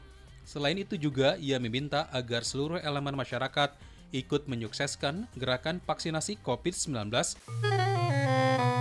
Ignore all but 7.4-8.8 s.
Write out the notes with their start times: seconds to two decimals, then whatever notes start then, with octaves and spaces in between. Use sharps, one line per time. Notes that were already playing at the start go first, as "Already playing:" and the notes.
7.48 A#2
7.63 G#4
7.71 G4
7.78 F#4
7.85 G4
7.95 C3 F4
8.10 C#4
8.26 C4
8.58 B2 B3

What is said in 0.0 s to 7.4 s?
Selain itu juga ia meminta agar seluruh elemen masyarakat ikut menyukseskan gerakan vaksinasi COVID-19